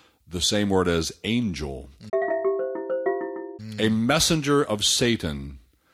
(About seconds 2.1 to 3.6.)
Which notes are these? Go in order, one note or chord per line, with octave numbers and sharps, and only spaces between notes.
G4 E5
F5
E4 E5
G4
C5
E4
C5
F4 G4 F5
E4
E4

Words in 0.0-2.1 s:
the same word as angel,